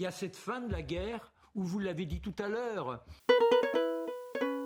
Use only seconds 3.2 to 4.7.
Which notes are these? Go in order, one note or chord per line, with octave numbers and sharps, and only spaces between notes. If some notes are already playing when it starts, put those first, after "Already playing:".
B4
A#4
B4
C#5
E4 B4
B4
C#5
C#4 B4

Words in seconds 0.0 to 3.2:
y a cette fin de la guerre où vous l'avez dit tout à l'heure,